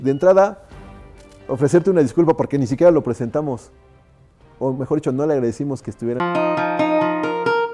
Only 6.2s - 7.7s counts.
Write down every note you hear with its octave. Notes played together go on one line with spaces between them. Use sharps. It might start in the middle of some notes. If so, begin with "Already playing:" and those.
Already playing: F3
D#4
F3
D#4
F3
A#4
A#4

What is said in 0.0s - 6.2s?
de entrada, ofrecerte una disculpa porque ni siquiera lo presentamos. O mejor dicho, no le agradecimos que estuviera